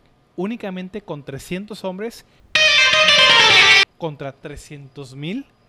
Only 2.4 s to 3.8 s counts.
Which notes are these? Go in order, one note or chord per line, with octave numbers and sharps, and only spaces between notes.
D#5
D5
C5
D#5
D5
C5
A#4
A4
G4
F#4
G4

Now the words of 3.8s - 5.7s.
contra 300.000